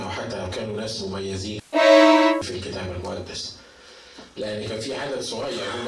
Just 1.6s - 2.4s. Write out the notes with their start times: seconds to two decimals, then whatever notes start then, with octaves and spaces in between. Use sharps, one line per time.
1.75 D#4 E4 C#5 E5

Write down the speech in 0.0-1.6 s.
أو حتى لو كانوا ناس مميزين